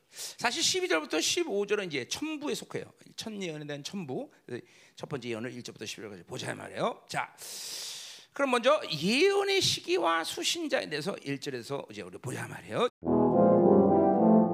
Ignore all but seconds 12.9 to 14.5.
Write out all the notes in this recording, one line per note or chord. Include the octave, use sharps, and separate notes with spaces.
E2 B2 G#3
A#2 F3 G#3 C4 F4
F#2 D#3 G3
G3 B3 E4 G4
A2 F3 A3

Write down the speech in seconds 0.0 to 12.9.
사실 12절부터 15절은 이제 천부에 속해요. 천년에 대한 천부. 첫 번째 예언을 1절부터 11절까지 보자 말이에요. 자, 그럼 먼저 예언의 시기와 수신자에 대해서 1절에서 이제 우리 보자 말이에요.